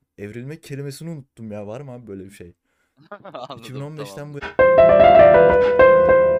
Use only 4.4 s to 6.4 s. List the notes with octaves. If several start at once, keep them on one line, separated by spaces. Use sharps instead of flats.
C5
E5
D5
E5
F5
E5
D5
B4
B4
C5
C5